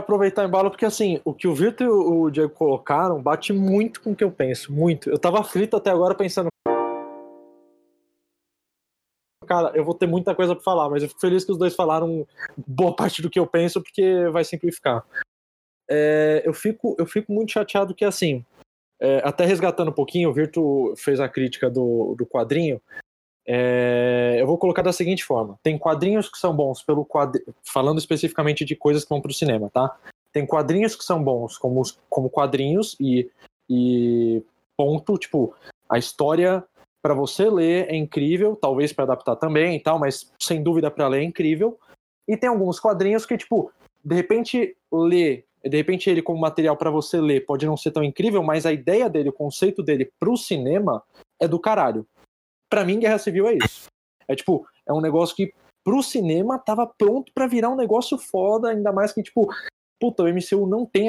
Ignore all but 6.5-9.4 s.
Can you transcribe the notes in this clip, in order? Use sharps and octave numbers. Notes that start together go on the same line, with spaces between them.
D4 F4 G4 A#4 D5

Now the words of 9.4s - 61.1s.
cara, eu vou ter muita coisa para falar, mas eu fico feliz que os dois falaram boa parte do que eu penso, porque vai simplificar. É, eu, fico, eu fico muito chateado que assim, é, até resgatando um pouquinho, o Virtu fez a crítica do, do quadrinho. É, eu vou colocar da seguinte forma: tem quadrinhos que são bons pelo falando especificamente de coisas que vão para o cinema, tá? Tem quadrinhos que são bons como, como quadrinhos e, e ponto, tipo, a história para você ler é incrível, talvez para adaptar também e tal, mas sem dúvida para ler é incrível. E tem alguns quadrinhos que, tipo, de repente ler de repente ele como material para você ler pode não ser tão incrível, mas a ideia dele, o conceito dele pro cinema é do caralho. Para mim, Guerra Civil é isso. É tipo, é um negócio que pro cinema tava pronto para virar um negócio foda, ainda mais que tipo puta, o MCU não tem